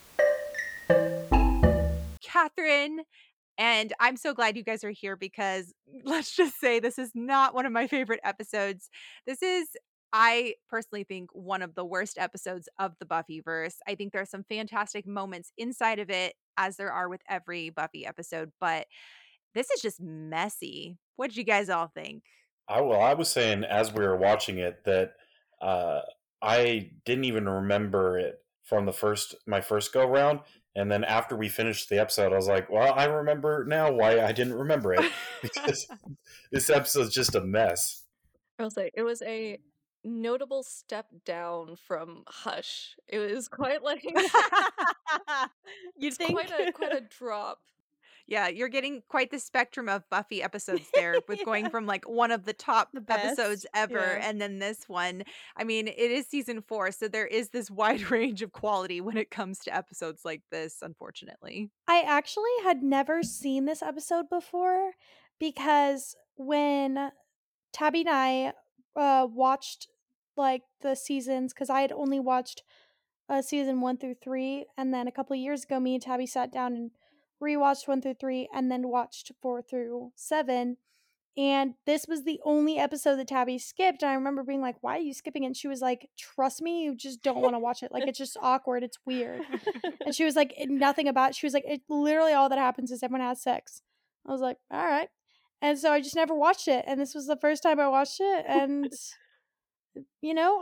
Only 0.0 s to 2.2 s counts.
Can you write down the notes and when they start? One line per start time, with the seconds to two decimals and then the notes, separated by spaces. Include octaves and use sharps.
0.19 C5 D5 A#6
0.54 A6 A#6
0.90 E3 C5 D5
1.31 G1 C4 E4 G#5 A5
1.63 D2 E3 D5